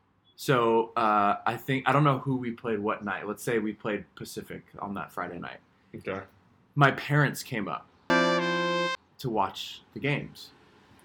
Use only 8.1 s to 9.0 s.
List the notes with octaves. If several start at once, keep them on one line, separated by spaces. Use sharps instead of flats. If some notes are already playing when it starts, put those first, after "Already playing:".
Already playing: F3 C4 E4 D5
C5